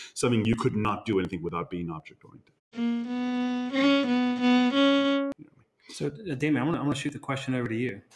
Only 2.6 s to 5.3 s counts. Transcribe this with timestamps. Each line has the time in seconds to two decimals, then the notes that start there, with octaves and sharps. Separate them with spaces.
2.74 A#3
3.07 B3
3.73 C#4
4.07 B3
4.41 B3
4.74 C#4